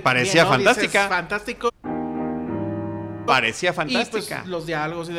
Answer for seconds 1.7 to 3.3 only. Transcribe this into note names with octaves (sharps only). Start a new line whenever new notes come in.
E2 D#3 A#3 D#4 G4
E2 D#3 A#3 D#4 G4
G#2 E3 G3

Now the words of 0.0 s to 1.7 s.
Parecía también, ¿no? Dices, fantástica. fantástico.